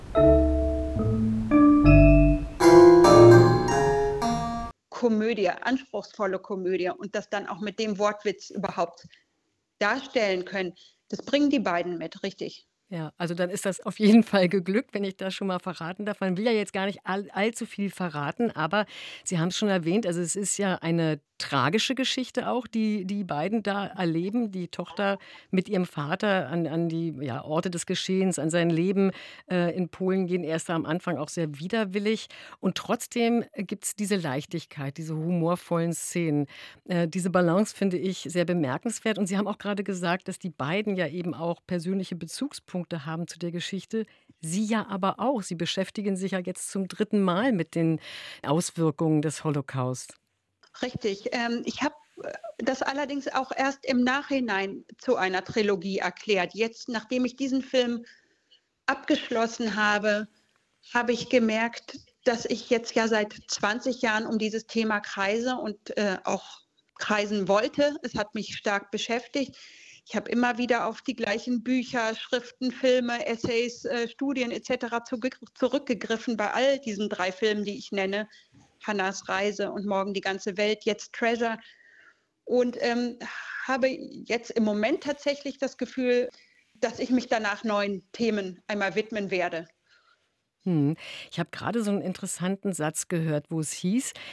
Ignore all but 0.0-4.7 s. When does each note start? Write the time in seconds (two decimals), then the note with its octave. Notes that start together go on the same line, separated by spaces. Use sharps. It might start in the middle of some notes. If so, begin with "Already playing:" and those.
0.15 C#2 D#4 A4 E5
0.96 A2 A3
1.51 D4 D6
1.84 G1 D3 D4 E5 D#7 E7
2.60 E3 F3 B4 F5 C6
3.04 A#1 F2 A#3 D#4 A4 D5
3.31 B1 C5
3.68 C#3 A#5
4.22 A#3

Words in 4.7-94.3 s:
Komödie, anspruchsvolle Komödie und das dann auch mit dem Wortwitz überhaupt darstellen können, das bringen die beiden mit, richtig. Ja, also dann ist das auf jeden Fall geglückt, wenn ich das schon mal verraten darf. Man will ja jetzt gar nicht all, allzu viel verraten, aber Sie haben es schon erwähnt, also es ist ja eine tragische Geschichte auch, die die beiden da erleben. Die Tochter mit ihrem Vater an, an die ja, Orte des Geschehens, an sein Leben äh, in Polen gehen erst am Anfang auch sehr widerwillig. Und trotzdem gibt es diese Leichtigkeit, diese humorvollen Szenen. Äh, diese Balance finde ich sehr bemerkenswert. Und Sie haben auch gerade gesagt, dass die beiden ja eben auch persönliche Bezugspunkte haben zu der Geschichte. Sie ja aber auch. Sie beschäftigen sich ja jetzt zum dritten Mal mit den Auswirkungen des Holocaust. Richtig. Ähm, ich habe äh, das allerdings auch erst im Nachhinein zu einer Trilogie erklärt. Jetzt, nachdem ich diesen Film abgeschlossen habe, habe ich gemerkt, dass ich jetzt ja seit 20 Jahren um dieses Thema kreise und äh, auch kreisen wollte. Es hat mich stark beschäftigt. Ich habe immer wieder auf die gleichen Bücher, Schriften, Filme, Essays, äh, Studien etc. Zu, zurückgegriffen bei all diesen drei Filmen, die ich nenne, Hannas Reise und morgen die ganze Welt, jetzt Treasure. Und ähm, habe jetzt im Moment tatsächlich das Gefühl, dass ich mich danach neuen Themen einmal widmen werde. Hm. Ich habe gerade so einen interessanten Satz gehört, wo es hieß,